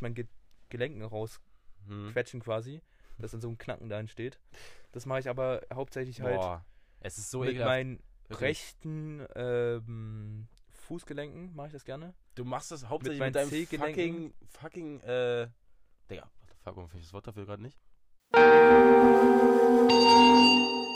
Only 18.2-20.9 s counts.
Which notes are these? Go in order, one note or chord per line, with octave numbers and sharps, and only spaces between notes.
A#3 B3 G4 A#4 G5
G2 G4 A4 A#5